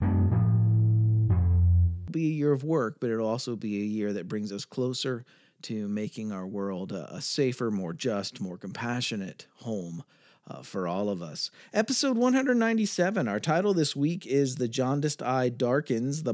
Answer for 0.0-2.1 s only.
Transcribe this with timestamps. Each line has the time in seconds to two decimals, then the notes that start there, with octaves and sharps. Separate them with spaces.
0.01 F#2 G#3 B3 D4
0.31 A2 F3
1.30 F2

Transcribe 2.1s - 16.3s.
be a year of work, but it'll also be a year that brings us closer to making our world a, safer, more just, more compassionate home uh, for all of us. Episode 197, our title this week is The Jaundiced Eye Darkens the